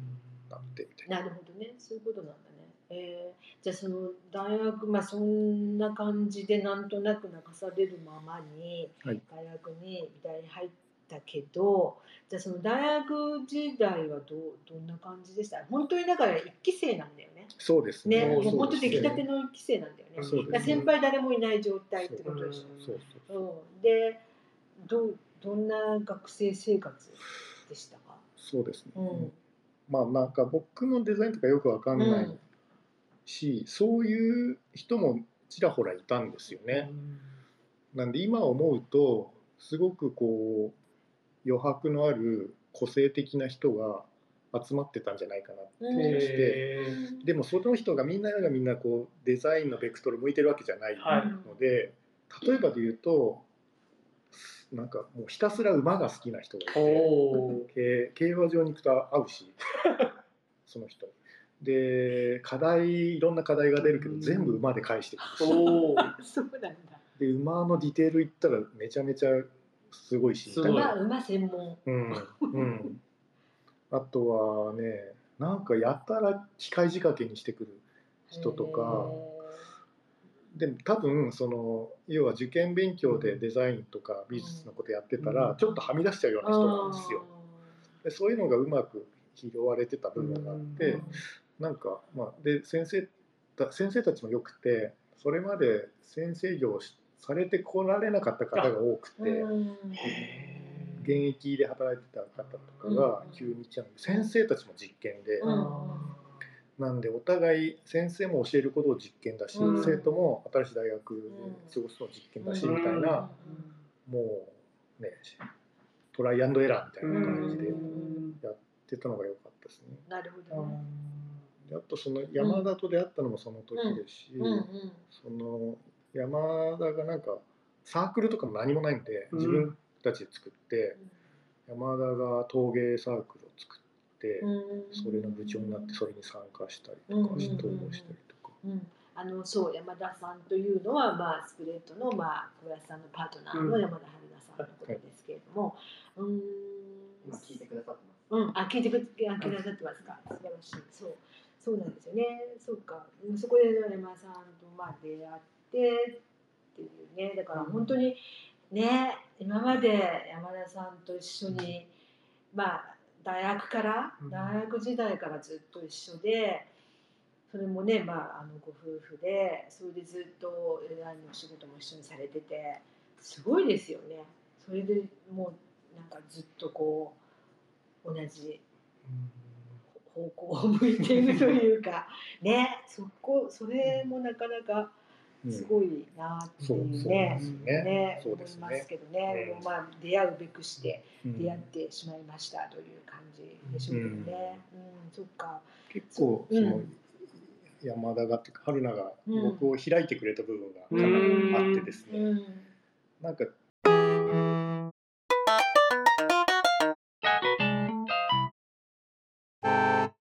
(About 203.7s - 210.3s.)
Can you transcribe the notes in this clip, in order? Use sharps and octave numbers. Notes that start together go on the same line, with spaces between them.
E3 G4 G#4
E3
B4
A3
G5
D5
B3
A#5
D#3
F4
F#4
F5
D#3
A4 D#5 F#5 G#5
F#4 A#4 B4
C2 G#3 D5 A5
A3
C5 D#5 F5
C2 B5
G#2 C3 A4 G5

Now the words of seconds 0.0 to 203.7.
なってみたいな。なるほどねそういうことなんだね。えー、じゃあその大学まあそんな感じでなんとなく泣かされるままにはい大学に美大に入ったけどじゃあその大学時代はどうどんな感じでした？本当にだから一期生なんだよね。そうですね。ねもうそう本当出来たての一期生なんだよね。そうですね先輩誰もいない状態ってことでしそうそうょ。うん、でどうどんな学生生活でしたか？そうですね。うんまあなんか僕のデザインとかよくわかんないし、そういう人もちらほらいたんですよね。なんで今思うとすごくこう余白のある個性的な人が集まってたんじゃないかなってして、へでもその人がみんながみんなこうデザインのベクトル向いてるわけじゃないはいので、例えばで言うとなんかもうひたすら馬が好きな人がいー。て競競馬場に行くと会うしその人。に。で課題いろんな課題が出るけど全部馬で返してくるし。そうなんだ。で馬のディテール言ったらめちゃめちゃすごいし。馬馬専門。うんうん、あとはねなんかやたら機械仕掛けにしてくる人とかでも多分その要は受験勉強でデザインとか美術のことやってたうん。らちょっとはみ出しちゃうような人なんですよ。でそういうのがうまく拾われてた部分があって、うん。なんかまあで先生た先生たちもよくてそれまで先生業をしされてこられなかった方が多くて。うん。現役で働いてた方とかが急に来ちゃうんで先生たちも実験で、うんなんでお互い先生も教えることを実験だし、うん。生徒も新しい大学で過ごすのを実験だし、うん。みたいな、もうねトライアンドエラーみたいな感じでうん。やってたのが良かったですね。なるほど。ね。であとその山田と出会ったのもその時ですし、その山田がなんかサークルとかも何もないんでうん自分たちで作って、山田が陶芸サークルを作って、うん。それの部長になってそれに参加したりとかしうん投稿したりとか。うん。あのそう山田さんというのは、まあ、スプレッドの、まあ、小林さんのパートナーのうん。山田春菜さんのことですけれども、うーん。今聞いてくださってます。うん、あ聞いてくださってますか。素晴らしい。そう。そうなんですよね。そうか。うんそこで山田さんとまあ出会ってっていうね。だから本当にね今まで山田さんと一緒にまあ大学からうん。大学時代からずっと一緒でそれもねまああのご夫婦でそれでずっとデザインの仕事も一緒にされててすごいですよね。それでもうなんかずっとこう同じ方向を向いているというかねそこそれもなかなかうんすごいなってそういうねすね。ねそうですね。思います。けどね、うんまあ出会うべくしてうん。出会ってしまいましたという感じでしょうけどね。うん、そっか。結構うん。その山田がって春菜がうん。僕を開いてくれた部分がかなりあってですね。うん、なんか